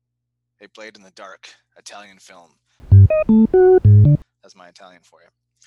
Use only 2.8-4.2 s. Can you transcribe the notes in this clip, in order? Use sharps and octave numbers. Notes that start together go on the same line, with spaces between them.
G2
D#5
A3
F#4
G#2
D3